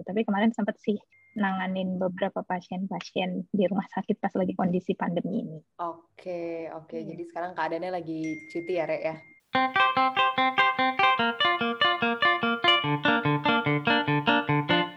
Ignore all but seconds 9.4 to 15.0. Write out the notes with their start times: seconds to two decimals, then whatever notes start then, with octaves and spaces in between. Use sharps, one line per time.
9.55 C4
9.76 G4 C5
9.97 C4
10.17 G4 C5
10.38 C4
10.58 G4 C5
10.79 C4
10.99 G4 C5
11.19 A#3
11.40 F4 D5
11.61 A#3
11.81 F4 D5
12.02 A#3
12.22 F4 D5
12.43 A#3
12.64 F4 D5
12.84 D3
13.05 A#3 D4
13.25 D3
13.45 A#3 D4
13.66 D3
13.87 A#3 D4
14.08 D3
14.27 A#3 D4
14.49 D3
14.69 F3 D4 F4